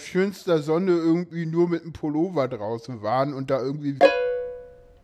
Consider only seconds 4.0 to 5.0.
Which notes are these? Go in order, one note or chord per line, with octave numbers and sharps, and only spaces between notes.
B4 C#5 F5